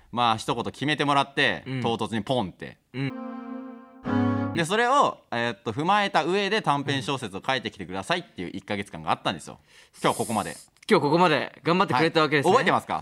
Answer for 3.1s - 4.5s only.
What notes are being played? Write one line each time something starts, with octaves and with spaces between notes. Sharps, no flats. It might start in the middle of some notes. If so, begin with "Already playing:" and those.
Already playing: A#3 C4
G#2 B3 C#4